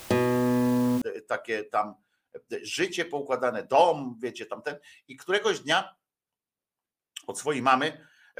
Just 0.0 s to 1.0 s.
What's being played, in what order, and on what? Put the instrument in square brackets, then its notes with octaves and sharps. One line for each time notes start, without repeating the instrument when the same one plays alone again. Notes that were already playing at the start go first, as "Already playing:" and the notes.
[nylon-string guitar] B2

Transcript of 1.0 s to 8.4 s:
takie tam życie poukładane, dom, wiecie, tamten i któregoś dnia od swojej mamy,